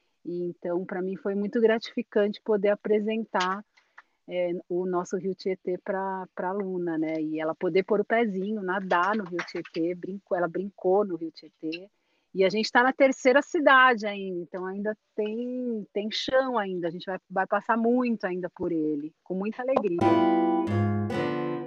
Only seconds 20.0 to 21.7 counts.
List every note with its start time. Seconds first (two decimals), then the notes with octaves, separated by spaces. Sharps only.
20.01 G3 B3 E4 F4 G4
20.67 G#2 F4
21.10 D3 F3 B3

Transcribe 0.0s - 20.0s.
E, então, para mim, foi muito gratificante poder apresentar é, o nosso Rio Tietê para a Luna, né? E ela poder pôr o pezinho, nadar no Rio Tietê, brincou, ela brincou no Rio Tietê. E a gente está na terceira cidade ainda, então ainda tem, tem chão ainda, a gente vai, vai passar muito ainda por ele, com muita alegria.